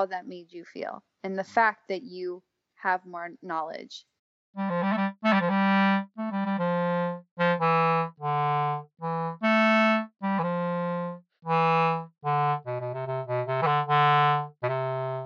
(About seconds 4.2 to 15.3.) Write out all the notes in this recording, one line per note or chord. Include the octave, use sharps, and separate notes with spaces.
G3
F3
G3
A3
G3
A3
G3
F3
G3
A3
G3
G3
F3
F3
E3
D3
E3
A3
G3
E3
F3
E3
D3
B2
B2
C3
C3
B2
C3
E3
D3
D3
B2
C3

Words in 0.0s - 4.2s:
that made you feel and the fact that you have more knowledge